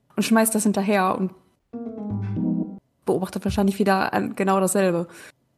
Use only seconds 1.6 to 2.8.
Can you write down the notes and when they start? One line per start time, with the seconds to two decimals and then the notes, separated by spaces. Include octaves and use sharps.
1.73 A#3
1.85 A3
1.97 G#3
2.10 G#2 G3
2.36 F3 G#3 B3 D#4